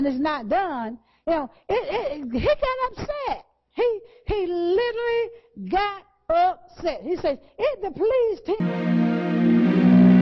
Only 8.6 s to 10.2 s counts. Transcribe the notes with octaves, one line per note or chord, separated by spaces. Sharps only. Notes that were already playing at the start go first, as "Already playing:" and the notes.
Already playing: F3 A#3 D#4
F#3 B3 D#4 G4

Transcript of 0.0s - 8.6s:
it's not done, you know, it, it, he got upset. He, he literally got upset. He says, it displeased